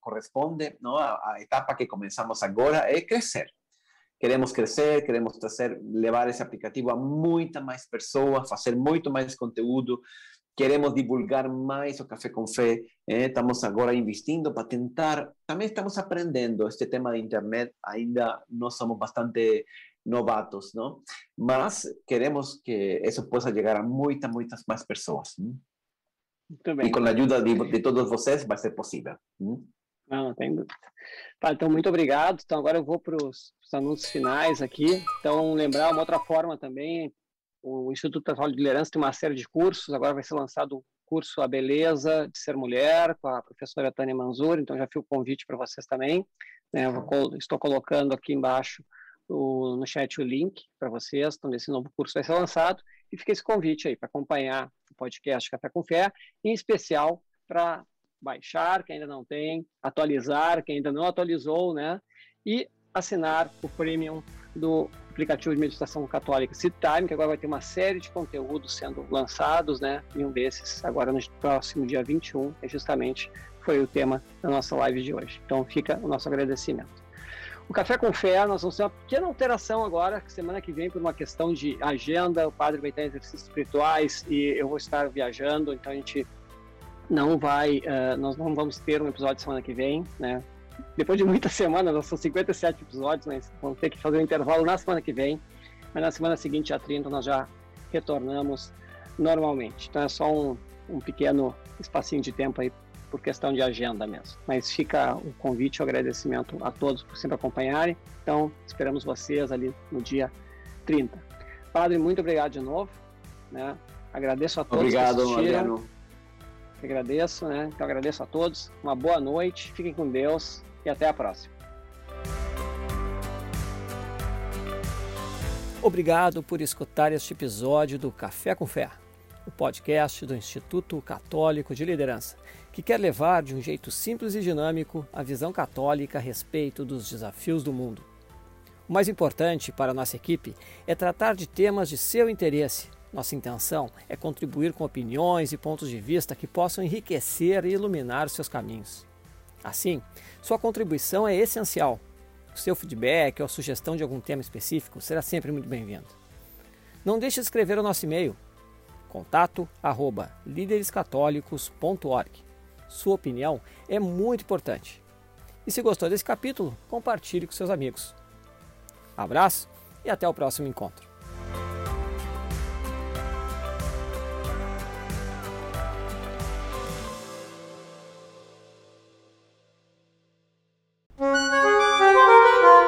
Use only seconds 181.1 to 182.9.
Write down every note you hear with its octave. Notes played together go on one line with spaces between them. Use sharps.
C#4
F#6
C#5
G#4
D6
G4
C5
A#4
B4
F4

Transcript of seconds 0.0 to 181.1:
corresponde, não, a, a etapa que começamos agora é crescer. Queremos crescer, queremos trazer, levar esse aplicativo a muitas mais pessoas, fazer muito mais conteúdo, queremos divulgar mais o Café com Fé, eh, estamos agora investindo para tentar, também estamos aprendendo este tema de internet, ainda nós somos bastante novatos, não? Mas queremos que isso possa chegar a muitas, muitas mais pessoas. E com a ajuda de, de, todos vocês vai ser possível. Não, não tem dúvida. Tá, então, muito obrigado. Então, agora eu vou para os anúncios finais aqui. Então, lembrar uma outra forma também, o Instituto Católico de Liderança tem uma série de cursos, agora vai ser lançado o curso A Beleza de Ser Mulher, com a professora Tânia Manzur, então já fica o convite para vocês também. Né, vou, estou colocando aqui embaixo o, no chat o link para vocês, então esse novo curso vai ser lançado, e fica esse convite aí para acompanhar o podcast Café com Fé, em especial para baixar, quem ainda não tem, atualizar, quem ainda não atualizou, né, e assinar o Premium do aplicativo de meditação católica Time, que agora vai ter uma série de conteúdos sendo lançados, né? E um desses, agora no próximo dia 21, é justamente foi o tema da nossa live de hoje. Então fica o nosso agradecimento. O Café com Fé, nós vamos ter uma pequena alteração agora, semana que vem, por uma questão de agenda, o padre vai em exercícios espirituais e eu vou estar viajando, então a gente não vai, uh, nós não vamos ter um episódio semana que vem, né? Depois de muitas semanas, nós são 57 episódios, mas vamos ter que fazer um intervalo na semana que vem. Mas na semana seguinte, a 30, nós já retornamos normalmente. Então é só um, um pequeno espacinho de tempo aí por questão de agenda mesmo. Mas fica o convite e o agradecimento a todos por sempre acompanharem. Então, esperamos vocês ali no dia 30. Padre, muito obrigado de novo. Né? Agradeço a todos. Obrigado, Mariano agradeço, né? Então agradeço a todos. Uma boa noite, fiquem com Deus e até a próxima. Obrigado por escutar este episódio do Café com Fé, o podcast do Instituto Católico de Liderança, que quer levar de um jeito simples e dinâmico a visão católica a respeito dos desafios do mundo. O mais importante para a nossa equipe é tratar de temas de seu interesse nossa intenção é contribuir com opiniões e pontos de vista que possam enriquecer e iluminar seus caminhos. Assim, sua contribuição é essencial. O seu feedback ou sugestão de algum tema específico será sempre muito bem-vindo. Não deixe de escrever o nosso e-mail contato arroba líderescatólicos.org. Sua opinião é muito importante. E se gostou desse capítulo, compartilhe com seus amigos. Abraço e até o próximo encontro.